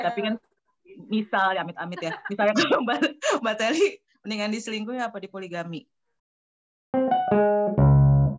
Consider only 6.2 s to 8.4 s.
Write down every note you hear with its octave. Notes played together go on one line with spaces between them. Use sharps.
C4
F#5
G#3
C#2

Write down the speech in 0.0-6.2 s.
tapi kan misal ya amit-amit ya. Misalnya kalau Mbak, Mbak Teli mendingan diselingkuhi apa di poligami?